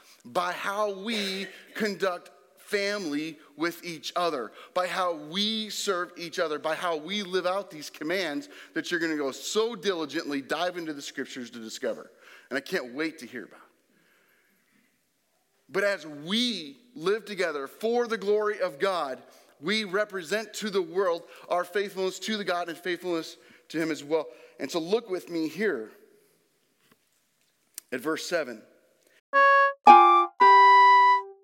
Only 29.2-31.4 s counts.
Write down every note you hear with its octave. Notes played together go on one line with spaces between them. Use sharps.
C#5
F4 G5 G#5 D6
G4 B5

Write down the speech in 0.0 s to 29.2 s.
By how we conduct family with each other, by how we serve each other, by how we live out these commands that you're going to go so diligently dive into the scriptures to discover. And I can't wait to hear about. But as we live together for the glory of God, we represent to the world our faithfulness to the God and faithfulness to Him as well. And so look with me here at verse 7.